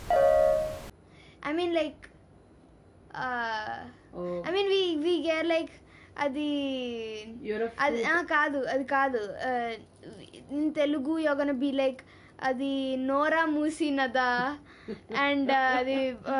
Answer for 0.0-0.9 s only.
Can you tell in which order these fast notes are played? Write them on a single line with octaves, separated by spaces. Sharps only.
F5 D#5 C#5